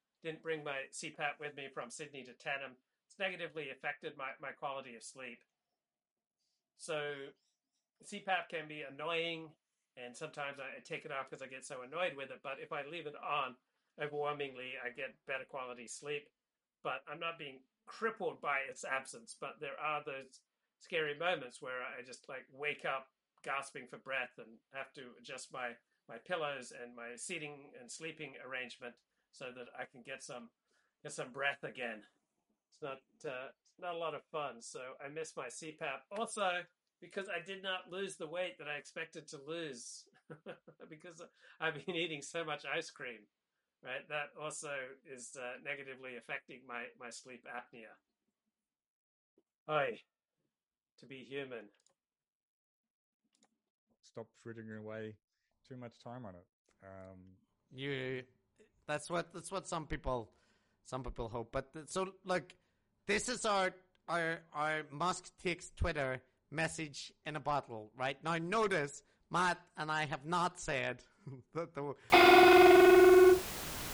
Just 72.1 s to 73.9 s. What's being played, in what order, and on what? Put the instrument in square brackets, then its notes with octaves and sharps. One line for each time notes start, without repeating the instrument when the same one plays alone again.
[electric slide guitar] F4 F#4 F5 F#5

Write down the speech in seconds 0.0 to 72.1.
didn't bring my CPAP with me from Sydney to Tannum. It's negatively affected my, my quality of sleep. So CPAP can be annoying, and sometimes I, take it off because I get so annoyed with it. But if I leave it on, overwhelmingly I get better quality sleep. But I'm not being crippled by its absence. But there are those scary moments where I just like wake up gasping for breath and have to adjust my my pillows and my seating and sleeping arrangement so that I can get some get some breath again. It's not uh, it's not a lot of fun. So I miss my CPAP. Also, because I did not lose the weight that I expected to lose, because I've been eating so much ice cream. Right, that also is uh, negatively affecting my my sleep apnea. Hi, to be human. Stop frittering away too much time on it. Um, you, that's what that's what some people some people hope. But so like this is our our our Musk takes Twitter message in a bottle, right? Now notice Matt and I have not said that the